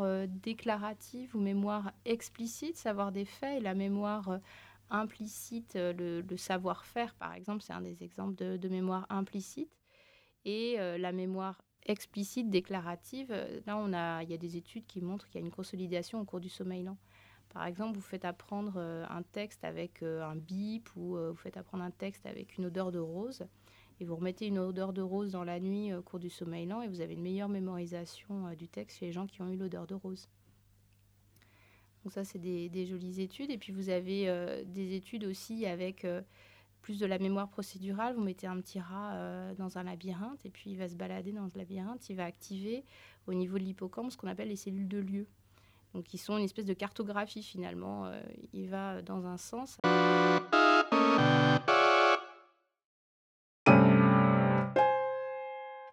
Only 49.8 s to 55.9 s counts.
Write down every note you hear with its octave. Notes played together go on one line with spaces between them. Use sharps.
F3 D4 F#4 B4
D#4 F4 G#4 E5 F5
A3 A#3 C#4 D#5
B2 D3 G5
F4 G#4 C#5 D5 E5 F#5
G2 C3 A3 C#4 D#7
C5 G#5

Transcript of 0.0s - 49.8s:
euh, déclarative ou mémoire explicite, savoir des faits, et la mémoire euh, implicite, le, savoir-faire par exemple, c'est un des exemples de, mémoire implicite. Et la mémoire explicite, déclarative, là on il y a des études qui montrent qu'il y a une consolidation au cours du sommeil lent. Par exemple, vous faites apprendre un texte avec un bip ou vous faites apprendre un texte avec une odeur de rose et vous remettez une odeur de rose dans la nuit au cours du sommeil lent et vous avez une meilleure mémorisation euh, du texte chez les gens qui ont eu l'odeur de rose. Donc ça, c'est des, jolies études. Et puis vous avez euh, des études aussi avec euh, plus de la mémoire procédurale. Vous mettez un petit rat dans un labyrinthe et puis il va se balader dans ce labyrinthe. Il va activer au niveau de l'hippocampe ce qu'on appelle les cellules de lieu. Donc qui sont une espèce de cartographie finalement. il va dans un sens.